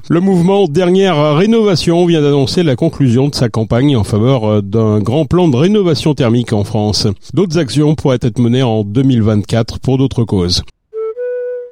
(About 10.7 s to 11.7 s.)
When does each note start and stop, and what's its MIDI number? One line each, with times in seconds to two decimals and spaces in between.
10.94 11.10 69
11.16 11.59 71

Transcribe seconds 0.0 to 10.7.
Le mouvement Dernière Rénovation vient d'annoncer la conclusion de sa campagne en faveur d'un grand plan de rénovation thermique en France. D'autres actions pourraient être menées en 2024 pour d'autres causes.